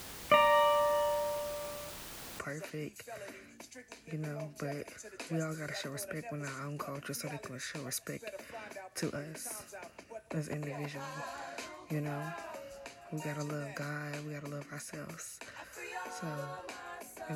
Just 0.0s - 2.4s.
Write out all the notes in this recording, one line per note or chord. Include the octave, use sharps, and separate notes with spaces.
D5 A#5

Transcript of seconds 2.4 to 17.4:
perfect, you know, but we all got to show respect in our own culture so they can show respect to us as individuals, you know. We got to love God. We got to love ourselves. So, you